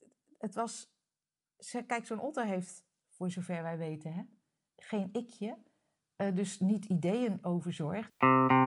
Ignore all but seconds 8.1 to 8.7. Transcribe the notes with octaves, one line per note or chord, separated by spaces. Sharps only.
C3
C3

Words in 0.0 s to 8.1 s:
het was. Kijk, zo'n otter heeft, voor zover wij weten, hè, geen ikje. Uh, dus niet ideeën over zorg.